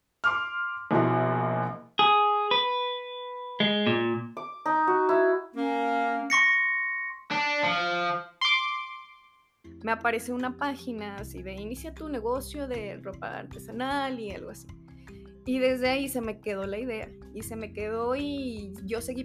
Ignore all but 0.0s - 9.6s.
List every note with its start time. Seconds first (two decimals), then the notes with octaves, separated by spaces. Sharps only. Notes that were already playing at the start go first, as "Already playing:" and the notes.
0.24 C6 D6 F6
0.91 A#1 B2 A#3 E4 A#4 C6
1.99 G#4
2.51 B4
3.60 G#3
3.87 A#2
4.37 D6
4.66 D#4
4.87 F#4
5.09 E4
5.55 A#3 C#4
6.30 C6 C#6 A#6 C#7
7.31 D4
7.63 F3
8.41 C6 D6